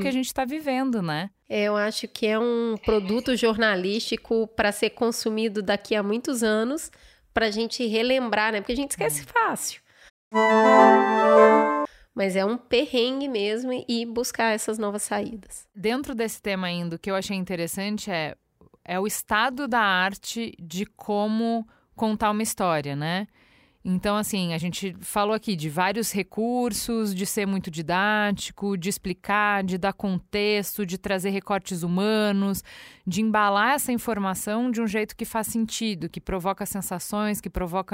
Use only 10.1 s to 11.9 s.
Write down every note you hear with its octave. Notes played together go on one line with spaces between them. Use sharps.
A3 B5
A3 A5
C4 B5
G4 A5
A3
A3
E5
A3 D5
A4 C5
D4
D4